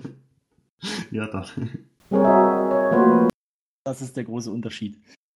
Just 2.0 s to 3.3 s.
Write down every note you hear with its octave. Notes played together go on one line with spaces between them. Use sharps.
G3 C4 G#4 A#4 C#5
F#4 D#5 E5
C#5
F3 A3 A#3 F#4 B4 C5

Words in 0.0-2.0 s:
ja, da.